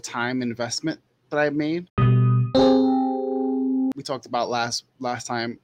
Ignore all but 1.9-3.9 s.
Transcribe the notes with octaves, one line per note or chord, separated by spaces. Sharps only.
B2 G3 D#6
C4 G4 G#4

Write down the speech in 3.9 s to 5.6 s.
We talked about last last time